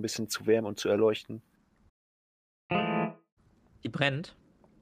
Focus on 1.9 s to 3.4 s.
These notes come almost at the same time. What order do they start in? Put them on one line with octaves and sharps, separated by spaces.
F3 G#3 A3 E3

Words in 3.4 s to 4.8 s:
Die brennt?